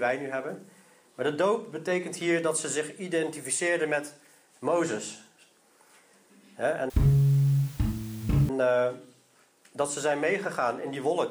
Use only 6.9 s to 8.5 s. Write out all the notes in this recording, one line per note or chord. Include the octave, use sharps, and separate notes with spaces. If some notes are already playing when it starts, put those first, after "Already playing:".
C#3
A2
C#2 D3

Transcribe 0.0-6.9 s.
wij nu hebben. Maar de doop betekent hier dat ze zich identificeerden met Mozes. en